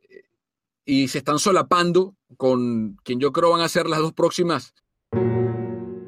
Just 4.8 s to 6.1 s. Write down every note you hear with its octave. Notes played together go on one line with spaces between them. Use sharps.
A#2 F#3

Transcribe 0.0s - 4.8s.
y se están solapando con quien yo creo van a ser las dos próximas,